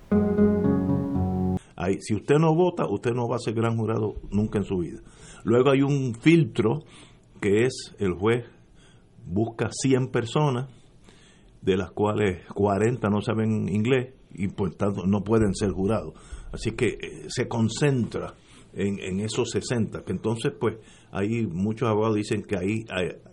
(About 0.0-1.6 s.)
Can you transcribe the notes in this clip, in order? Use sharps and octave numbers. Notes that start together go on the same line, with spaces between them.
F#2 G#3
F#2 G#3
C#3
C#3
F#2